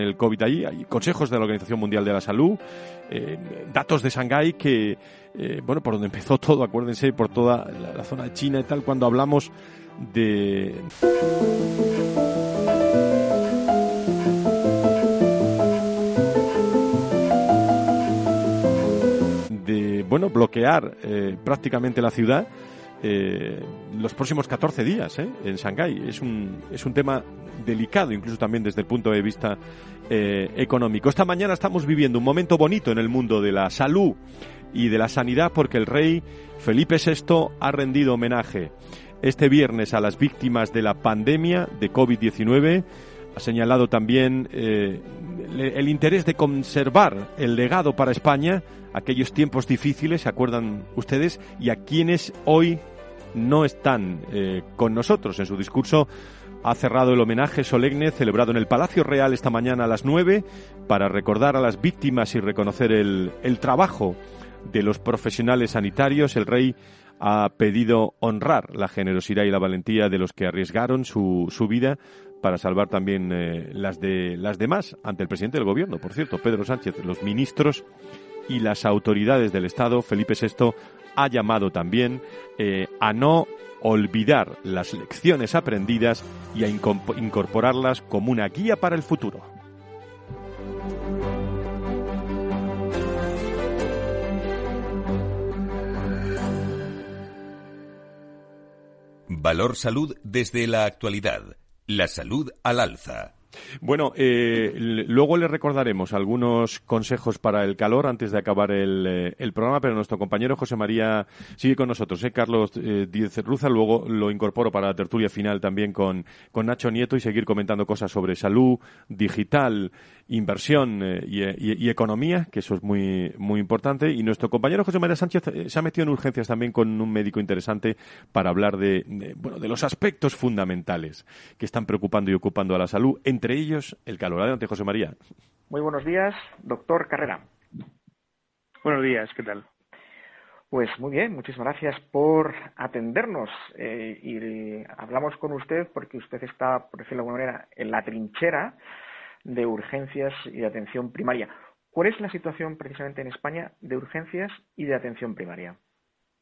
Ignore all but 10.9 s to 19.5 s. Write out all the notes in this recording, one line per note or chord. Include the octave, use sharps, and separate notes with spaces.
F4 B4
E3
A3
E3
A3
E3
D4 E5
E3
G#3 D5
E5
E4
D5
B2 B4
B3 C5
G#3 E5
B3
G#3 F5
G#3
F3
F3
A3 E5
A2 C5
A3 E5
A3
F3 D5
A2
G#3 E5
G#3
G#3
C3 B4
C4 A4
G#3 A4
C4 A4
C3
F3 D5
B3 F5
A2 F5
B3 F5
B3 F5
A2
A2 E5
A2
F2 C5
G#3
B3 B4
F2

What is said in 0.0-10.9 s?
el COVID ahí. Hay consejos de la Organización Mundial de la Salud, eh, datos de Shanghái que, bueno, por donde empezó todo, acuérdense, por toda la, zona de China y tal, cuando hablamos de,